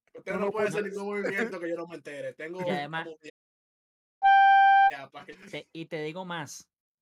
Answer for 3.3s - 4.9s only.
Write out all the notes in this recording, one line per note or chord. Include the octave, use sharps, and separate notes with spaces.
G5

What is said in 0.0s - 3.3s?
Usted no no puede hacer ningún movimiento que yo no me entere. Tengo Y además-